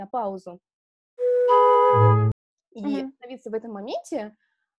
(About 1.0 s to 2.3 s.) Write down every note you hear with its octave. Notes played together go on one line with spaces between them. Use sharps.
B4
G#4 B5
A2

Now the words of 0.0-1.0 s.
на паузу